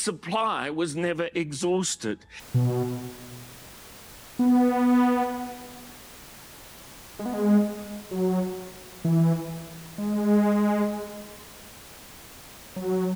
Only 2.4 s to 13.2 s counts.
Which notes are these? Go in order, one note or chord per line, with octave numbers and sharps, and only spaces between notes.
B2
B3
G#3
B3
G#3
F#3
E3
G#3
F#3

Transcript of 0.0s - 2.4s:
supply was never exhausted.